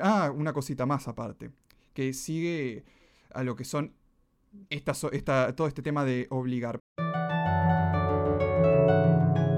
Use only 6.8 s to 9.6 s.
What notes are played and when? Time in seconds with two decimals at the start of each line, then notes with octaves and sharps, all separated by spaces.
6.98 E3 D5
7.14 E3 F#5
7.29 E3 A5
7.45 F#2 F#5
7.62 E3
7.69 F#5
7.77 F#2
7.93 D2 D5
8.09 D2
8.25 D2
8.40 D2 C#5
8.56 E3
8.64 E5
8.72 C#3
8.88 G#2 F#5
9.04 E3
9.20 G#2
9.35 E3 G#5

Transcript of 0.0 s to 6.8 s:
Ah, una cosita más aparte. Que sigue a lo que son esta, todo este tema de obligar.